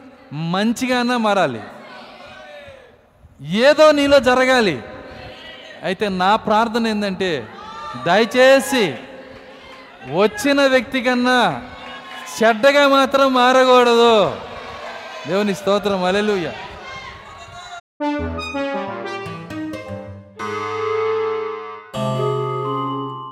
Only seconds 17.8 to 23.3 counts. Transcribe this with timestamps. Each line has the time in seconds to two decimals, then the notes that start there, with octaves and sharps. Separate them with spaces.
18.00 D4
18.18 E2
18.37 D#6
18.54 C#4
18.73 G3
18.87 A#2
19.04 G4
19.26 E3
19.50 D#4
19.73 C5
19.88 G2
20.39 G#2 G#4 A4
21.94 C3 F3 G#3 A5 D6 F#7
22.16 F#4 G#4
22.65 C#4 C6 F#7